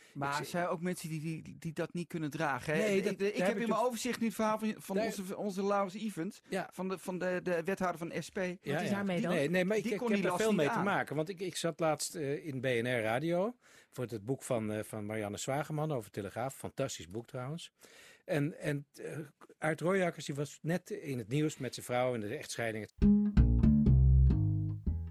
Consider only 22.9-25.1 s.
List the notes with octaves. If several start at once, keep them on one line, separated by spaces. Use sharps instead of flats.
G#3
A#1
D2
C2
G#1
E2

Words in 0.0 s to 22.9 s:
Maar Ik- er zijn ook mensen die, die, die dat niet kunnen dragen. Hè? Nee, ik dat- ik, daar heb heb in mijn overzicht nu het verhaal van, van Daar- onze, onze Laurens Evans. Ja. Van, de, van de, de wethouder van SP. Ja, is ja. daarmee dan? Nee, nee maar ik, Die ik kon heb die er veel mee te maken. Want ik, ik zat laatst eh, in BNR Radio voor het, het boek van, eh, van Marianne Zwageman over Telegraaf. Fantastisch boek trouwens. En, en uh, Aart Royakkers die was net in het nieuws met zijn vrouw en de echtscheiding, et